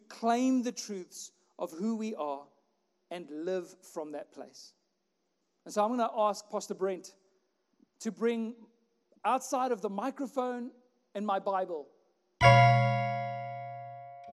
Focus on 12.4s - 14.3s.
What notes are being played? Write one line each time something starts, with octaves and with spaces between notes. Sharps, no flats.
B2 G#3 C#5 F5 B5